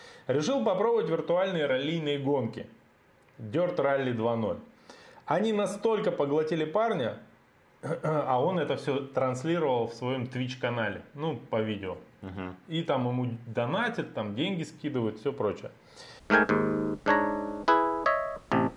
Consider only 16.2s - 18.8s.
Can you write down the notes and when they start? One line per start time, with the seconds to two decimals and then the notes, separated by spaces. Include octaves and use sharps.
16.30 G#2 A3 A#4 G5 G#5
16.49 D#2 G#2
17.06 G#2 D4 C#5 A#5
17.68 E4 G#4 B4
18.06 C#5 D#5 E5
18.52 A1 C3